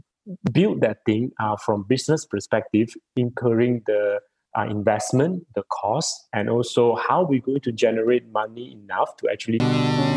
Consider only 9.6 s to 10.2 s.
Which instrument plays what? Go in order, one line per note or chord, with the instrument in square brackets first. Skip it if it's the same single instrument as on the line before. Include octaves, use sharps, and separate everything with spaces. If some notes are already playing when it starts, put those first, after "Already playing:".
Already playing: [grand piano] B2 G3 [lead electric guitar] D3
[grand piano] C#4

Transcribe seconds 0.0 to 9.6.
build that thing uh, from business perspective incurring the uh, investment the cost and also how we're going to generate money enough to actually